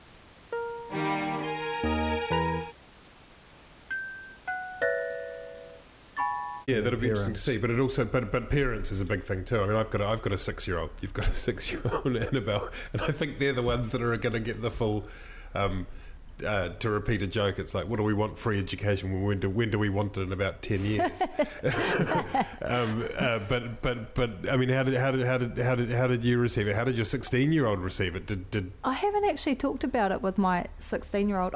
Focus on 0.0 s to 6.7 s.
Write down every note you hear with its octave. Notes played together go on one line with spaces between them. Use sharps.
A#4
D#3 G3 A#3
A#4 G#5 C6
D#2 D#5
E2 B4 A#5
G6
F#5 F#6
B4 C#5 E5 F#6 A6 A#6
G#5 B5 C#6 A6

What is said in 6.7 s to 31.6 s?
Yeah, that'll be interesting to see. But it also, but but parents is a big thing too. I mean, I've got a, I've got a six year old. You've got a six year old Annabelle, and I think they're the ones that are going to get the full. Um, uh, to repeat a joke, it's like, what do we want? Free education. When do when do we want it in about ten years? um, uh, but but but I mean, how did how did how did how did how did you receive it? How did your sixteen year old receive it? Did did I haven't actually talked about it with my 16 year old.